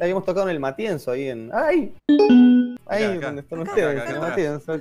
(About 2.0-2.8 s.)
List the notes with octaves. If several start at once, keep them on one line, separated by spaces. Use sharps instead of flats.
D4
G#4
B3